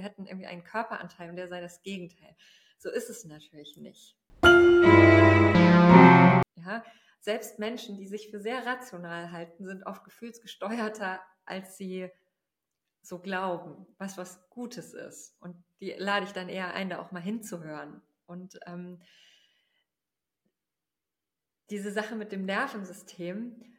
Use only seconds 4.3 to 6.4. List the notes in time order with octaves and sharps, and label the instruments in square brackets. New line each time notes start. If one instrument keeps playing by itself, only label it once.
[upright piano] F4 F6 F#7
[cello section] G2 G#3 E4
[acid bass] F3
[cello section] C3 F#3 [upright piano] A#5